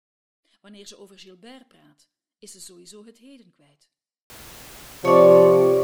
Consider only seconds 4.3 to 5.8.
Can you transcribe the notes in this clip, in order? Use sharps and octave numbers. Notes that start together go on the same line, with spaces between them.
C3 F3 C#5 D5